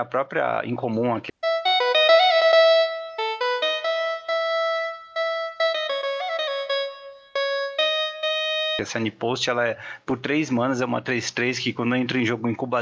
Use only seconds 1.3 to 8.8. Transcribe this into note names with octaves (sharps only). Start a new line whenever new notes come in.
E5
F#5
B4
D#5
E5
F#5
E5
E5
E5
A4
B4
D#5
E5
E5
E5
E5
D#5
C#5
C#5
F#5
E5
D#5
C#5
C#5
C#5
D#5
D#5